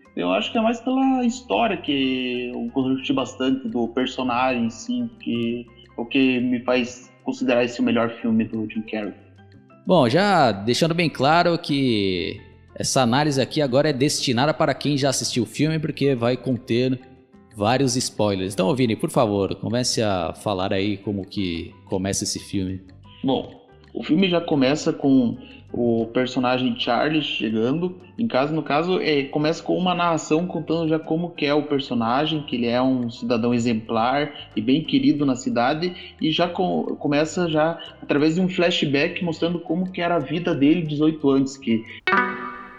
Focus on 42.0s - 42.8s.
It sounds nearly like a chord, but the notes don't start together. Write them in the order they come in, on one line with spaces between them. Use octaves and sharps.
F#4 G3 B3